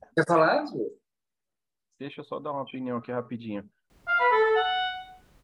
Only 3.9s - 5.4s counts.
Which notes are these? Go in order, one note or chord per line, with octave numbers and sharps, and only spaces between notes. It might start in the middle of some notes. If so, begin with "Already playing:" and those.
F5
B4
A4
A4
F#5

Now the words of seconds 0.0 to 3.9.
Quer falar, Deixa eu só dar uma opinião aqui rapidinho.